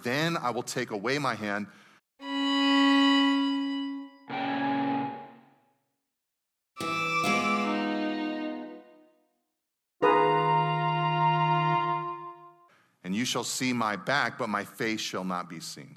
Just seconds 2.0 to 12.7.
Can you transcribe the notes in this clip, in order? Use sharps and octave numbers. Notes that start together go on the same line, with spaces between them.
C#4 B5
A#2 C#3 C#4 G5 G#5
E3 D6 E6
G#3 B3 F4
D#4
D#3 F4 G#4 B4 A#5 D#6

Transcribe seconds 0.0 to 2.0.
Then I will take away my hand,